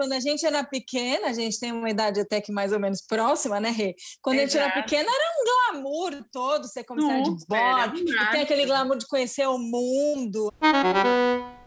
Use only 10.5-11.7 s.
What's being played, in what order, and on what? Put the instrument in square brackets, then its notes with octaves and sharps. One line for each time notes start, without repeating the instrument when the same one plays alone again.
[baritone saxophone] D#4
C#4
F#3
G3
B3